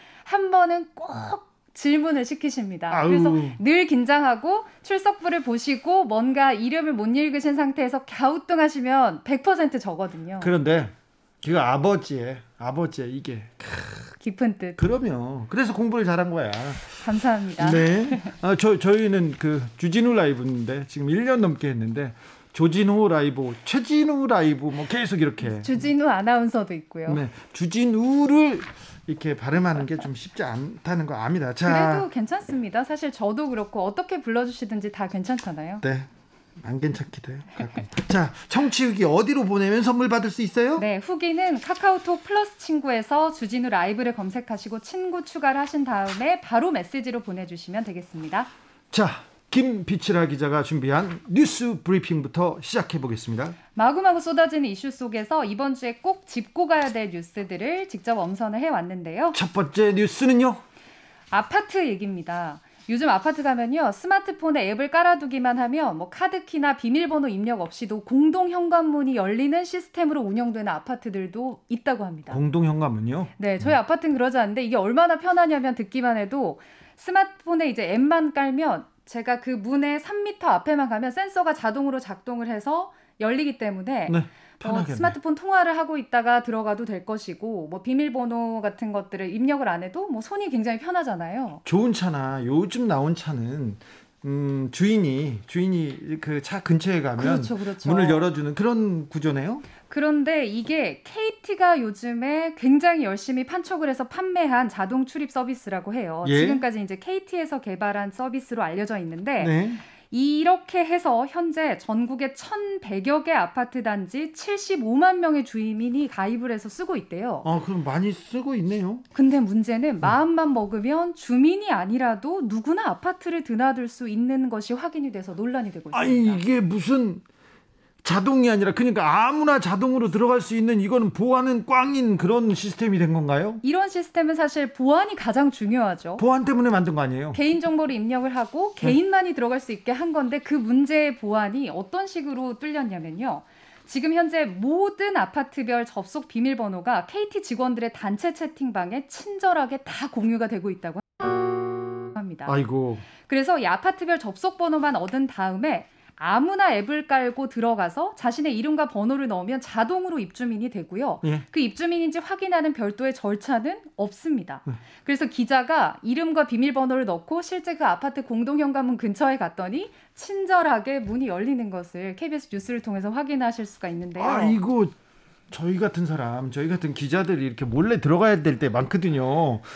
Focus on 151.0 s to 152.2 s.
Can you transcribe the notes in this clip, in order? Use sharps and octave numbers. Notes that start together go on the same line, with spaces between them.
A#2 F#4 G4